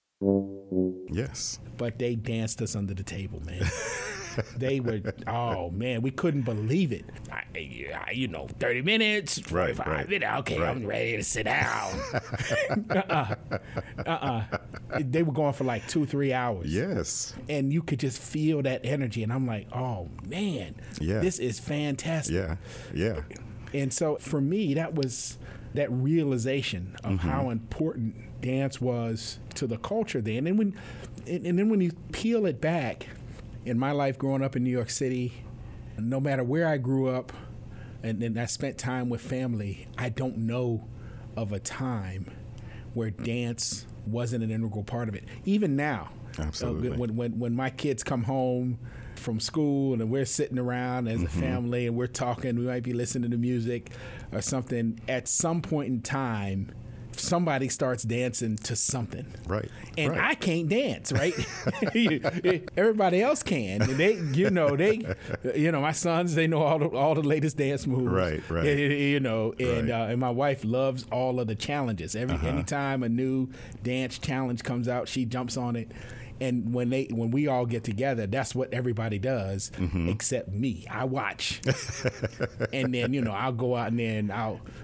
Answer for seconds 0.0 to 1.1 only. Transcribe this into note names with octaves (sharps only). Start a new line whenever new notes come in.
G2
F#2